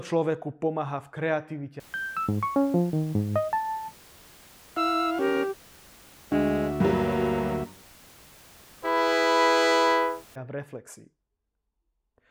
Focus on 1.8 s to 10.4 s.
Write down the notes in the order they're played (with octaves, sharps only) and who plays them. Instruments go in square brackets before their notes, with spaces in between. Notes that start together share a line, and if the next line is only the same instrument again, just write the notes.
[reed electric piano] G6
E6
G#2
C#6
C#4
F3
D#3
G#2
D#5
A5
[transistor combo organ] E4 F5 [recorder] E6
[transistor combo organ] C#4 [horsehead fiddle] G4 [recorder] A#4
[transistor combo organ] D2 F#4 E5 [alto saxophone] G#3 [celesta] D4
[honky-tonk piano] G2 F#3 [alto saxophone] A#3
[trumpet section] E4 G#4 B4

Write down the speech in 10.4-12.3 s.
a v reflexii.